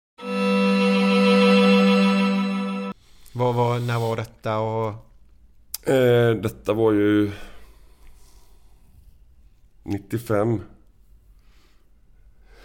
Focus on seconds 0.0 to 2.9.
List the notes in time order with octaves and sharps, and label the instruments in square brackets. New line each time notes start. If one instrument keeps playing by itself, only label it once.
[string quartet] G3 B3 E6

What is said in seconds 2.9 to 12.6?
Vad var, när var detta och... Eh, detta var ju 95.